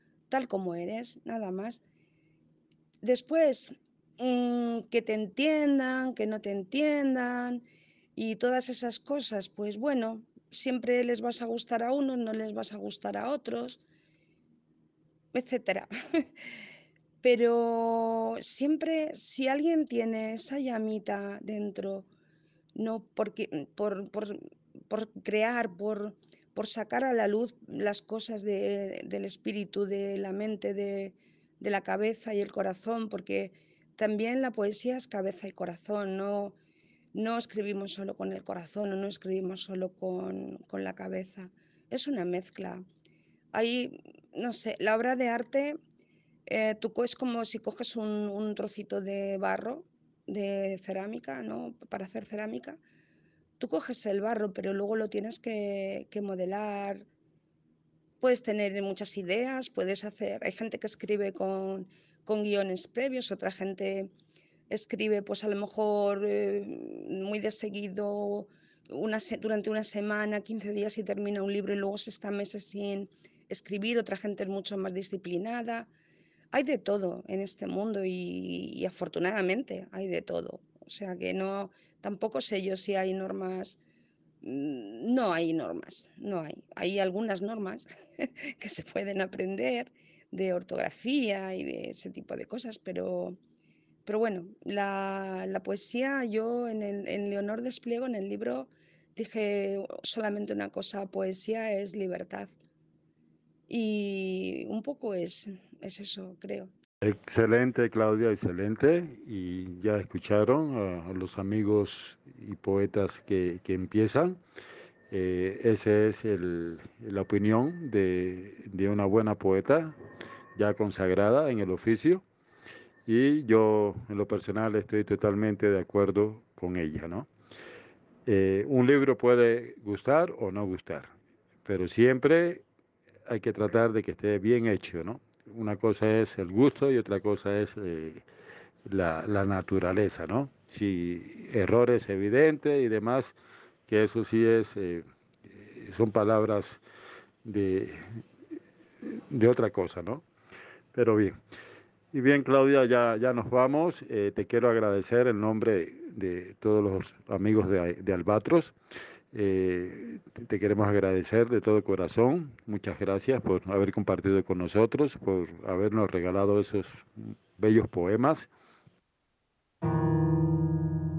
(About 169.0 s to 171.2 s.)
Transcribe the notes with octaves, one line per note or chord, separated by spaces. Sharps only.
F2 A#2 D#3 E3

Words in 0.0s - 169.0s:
tal como eres, nada más. Después, mm, que te entiendan, que no te entiendan y todas esas cosas, pues bueno, siempre les vas a gustar a unos, no les vas a gustar a otros, etcétera. Pero siempre, si alguien tiene esa llamita dentro, no porque, por, crear, por, por, sacar a la luz las cosas del espíritu, de la mente, de, la cabeza y el corazón, porque también la poesía es cabeza y corazón, no, no escribimos solo con el corazón o no escribimos solo con, con la cabeza, es una mezcla. Hay, no sé, la obra de arte eh, tú es como si coges un, trocito de barro, de cerámica, ¿no? Para hacer cerámica. Tú coges el barro, pero luego lo tienes que, modelar. Puedes tener muchas ideas, puedes hacer. Hay gente que escribe con, guiones previos, otra gente escribe, pues a lo mejor eh, muy de seguido, una, durante una semana, 15 días y termina un libro y luego se está meses sin escribir. Otra gente es mucho más disciplinada hay de todo en este mundo y, afortunadamente hay de todo. O sea que no, tampoco sé yo si hay normas. Mm, no hay normas, no hay. Hay algunas normas que se pueden aprender de ortografía y de ese tipo de cosas, pero, pero bueno, la, poesía, yo en, el, en Leonor Despliego, en el libro, dije solamente una cosa, poesía es libertad. Y un poco es, es eso, creo. Excelente, Claudia, excelente. Y ya escucharon a, los amigos y poetas que, que empiezan. Eh, esa es el, la opinión de, de, una buena poeta ya consagrada en el oficio. Y yo, en lo personal, estoy totalmente de acuerdo con ella, ¿no? Eh, un libro puede gustar o no gustar, pero siempre hay que tratar de que esté bien hecho, ¿no? una cosa es el gusto y otra cosa es eh, la, naturaleza, ¿no? Si errores evidentes y demás, que eso sí es, eh, son palabras de, de otra cosa, ¿no? Pero bien. Y bien, Claudia, ya, ya nos vamos. Eh, te quiero agradecer en nombre de todos los amigos de, de Albatros. Eh, te queremos agradecer de todo corazón. Muchas gracias por haber compartido con nosotros, por habernos regalado esos bellos poemas.